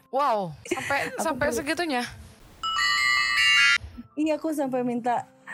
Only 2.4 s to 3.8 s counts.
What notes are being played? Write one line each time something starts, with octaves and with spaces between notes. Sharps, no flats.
E6
D6 A#6 B6
B6 C7
D6
A6 B6 C#7 D7 F7
F6 G#6 A6 D#7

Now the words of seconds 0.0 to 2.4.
Wow sampai sampai segitunya?